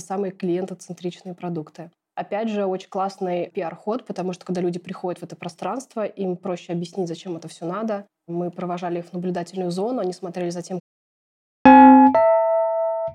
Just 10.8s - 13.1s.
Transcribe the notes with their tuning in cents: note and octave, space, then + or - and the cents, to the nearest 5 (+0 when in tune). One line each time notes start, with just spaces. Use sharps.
C4 +0 G#5 +30
E5 +0 A5 +45